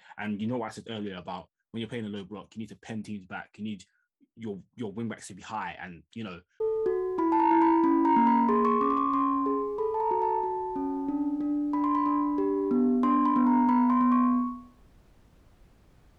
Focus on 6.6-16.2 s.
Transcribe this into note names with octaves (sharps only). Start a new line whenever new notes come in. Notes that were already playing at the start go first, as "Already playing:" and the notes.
Already playing: A4
F#4
E4 B5
A5
A#5
E4
B5
C#4 B5
A#5
A#3
B5
G#4 C6
C#6
C#4 D6
C6
C#6
C#4 C6
G#4
A4 B5
A5
A#5
F#4
A5
F#4
C#4
D4
D4
D4 B5
C6
B5
D4
G4
B3
D4 C6
B5
B3
A#5
B3 B5
C6
B3
C#6